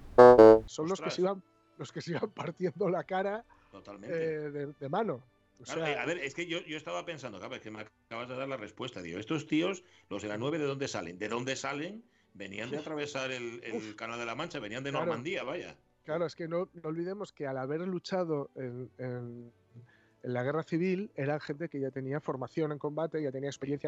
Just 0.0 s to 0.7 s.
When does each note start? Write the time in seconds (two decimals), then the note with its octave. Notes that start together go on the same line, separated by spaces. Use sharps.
0.18 B2
0.38 A2